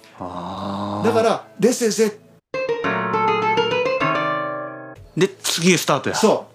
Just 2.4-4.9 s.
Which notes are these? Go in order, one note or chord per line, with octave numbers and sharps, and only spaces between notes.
C5
A#4
A#2 F#3 A3 C#4
A4
G#4
A4
A#4
B4
C5
C3 D#3 C#4 C#5
D5